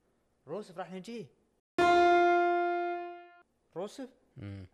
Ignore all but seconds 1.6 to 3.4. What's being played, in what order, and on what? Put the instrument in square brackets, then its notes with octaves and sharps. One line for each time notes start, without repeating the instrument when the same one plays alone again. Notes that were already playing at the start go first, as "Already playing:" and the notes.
[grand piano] F4 C6